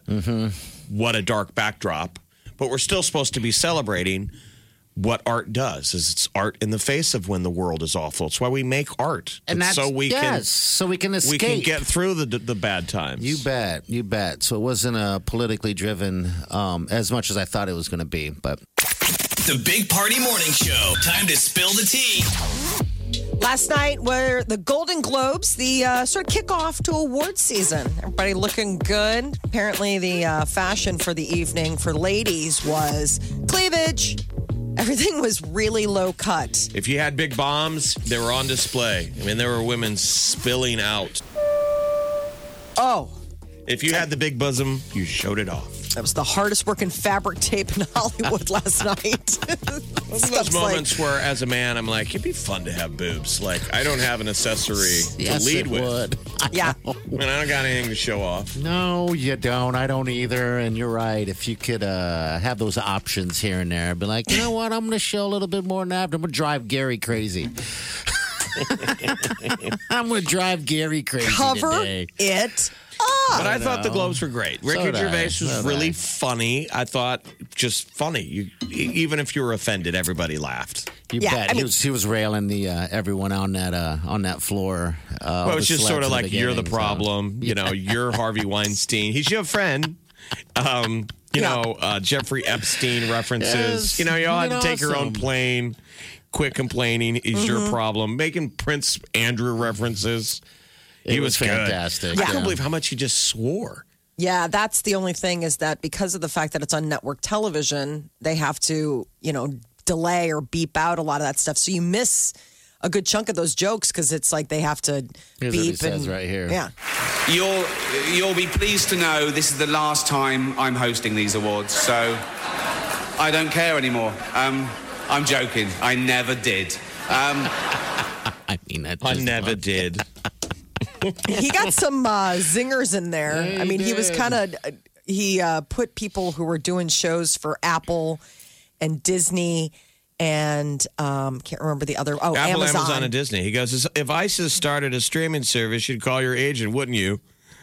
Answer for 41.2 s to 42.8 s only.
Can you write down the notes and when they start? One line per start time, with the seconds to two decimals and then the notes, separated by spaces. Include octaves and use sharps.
41.37 D5